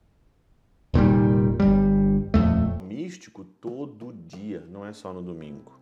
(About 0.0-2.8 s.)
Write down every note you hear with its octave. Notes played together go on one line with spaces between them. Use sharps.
F1 A#2 D#3 G3
G1 G3
D#1 F2 A3